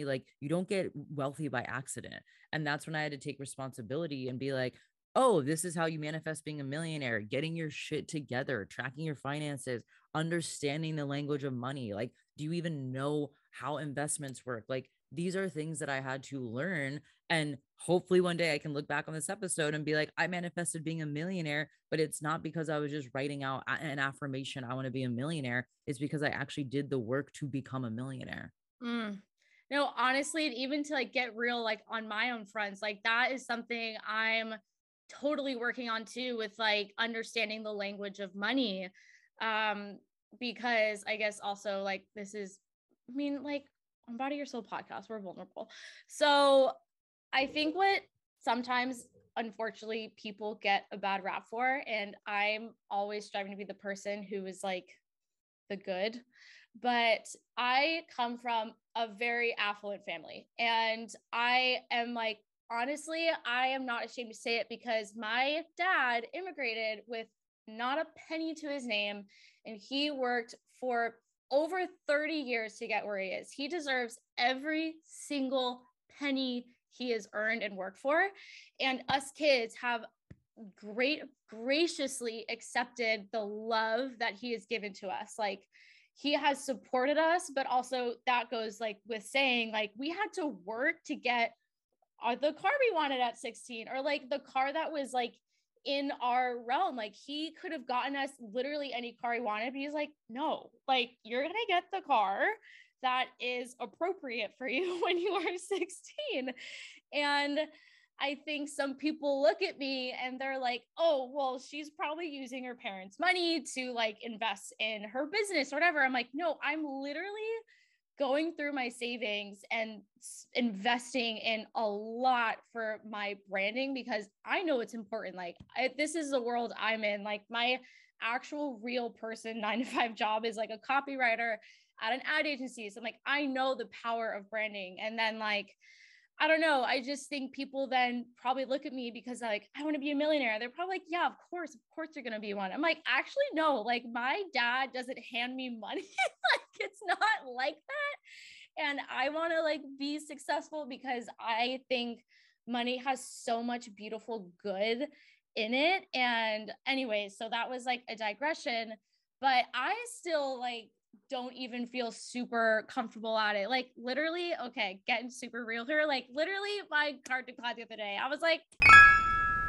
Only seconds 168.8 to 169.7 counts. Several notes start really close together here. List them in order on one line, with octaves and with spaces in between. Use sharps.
D#7 C#7 E6 G#6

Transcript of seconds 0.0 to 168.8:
Like you don't get wealthy by accident. And that's when i had to take responsibility and be like oh, this is how you manifest being a millionaire, getting your shit together, tracking your finances, understanding the language of money. Like, do you even know how investments work? Like, these are things that I had to learn. And hopefully, one day I can look back on this episode and be like, I manifested being a millionaire, but it's not because I was just writing out an affirmation, I want to be a millionaire. It's because I actually did the work to become a millionaire. Mm. No, honestly, and even to like get real, like on my own fronts, like that is something I'm totally working on too with like understanding the language of money. Um, because I guess also like this is, I mean, like Embody Your Soul podcast, we're vulnerable. So I think what sometimes unfortunately people get a bad rap for, and I'm always striving to be the person who is like the good, but I come from a very affluent family and I am like honestly, I am not ashamed to say it because my dad immigrated with not a penny to his name and he worked for over 30 years to get where he is. He deserves every single penny he has earned and worked for. And us kids have great graciously accepted the love that he has given to us. Like he has supported us, but also that goes like with saying like we had to work to get uh, the car we wanted at 16 or like the car that was like in our realm. Like he could have gotten us literally any car he wanted, but he's like, no, like you're gonna get the car that is appropriate for you when you are 16. And I think some people look at me and they're like, oh, well, she's probably using her parents' money to like invest in her business or whatever. I'm like, no, I'm literally going through my savings and investing in a lot for my branding because I know it's important. Like, I, this is the world I'm in. Like, my actual real person nine to five job is like a copywriter at an ad agency. So I'm like, I know the power of branding. And then, like, I don't know. I just think people then probably look at me because like I want to be a millionaire. They're probably like, yeah, of course, of course you're gonna be one. I'm like, actually, no. Like my dad doesn't hand me money. like it's not like that. And I want to like be successful because I think money has so much beautiful good in it. And anyway, so that was like a digression. But I still like don't even feel super comfortable at it. Like literally, okay, getting super real here. Like literally, my card declined the other day. I was like,